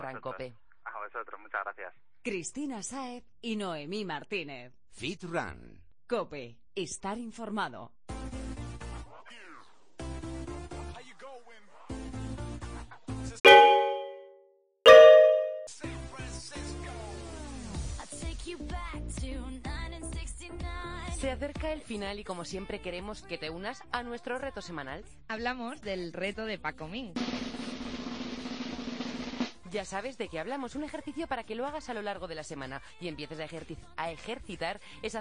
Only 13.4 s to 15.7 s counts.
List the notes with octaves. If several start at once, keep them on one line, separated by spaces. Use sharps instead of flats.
G4 A#4 C#5 G#5 B6 G7
A#4 C5 D#5 D6 A#6 D#7